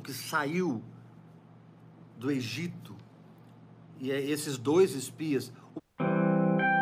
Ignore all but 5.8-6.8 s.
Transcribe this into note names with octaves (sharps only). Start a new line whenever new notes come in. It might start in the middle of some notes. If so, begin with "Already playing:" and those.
E3 G3 C4
G5